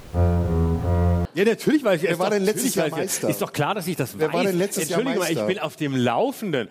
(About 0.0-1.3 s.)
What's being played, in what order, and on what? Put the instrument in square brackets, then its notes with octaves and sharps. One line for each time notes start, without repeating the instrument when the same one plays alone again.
[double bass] F2
E2
F2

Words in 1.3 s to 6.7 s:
Ja, natürlich weiß ich Wer war denn letztes Jahr Meister? Ist doch klar, dass ich das Wer weiß. war denn letztes Jahr Entschuldigung, Meister? ich bin auf dem Laufenden.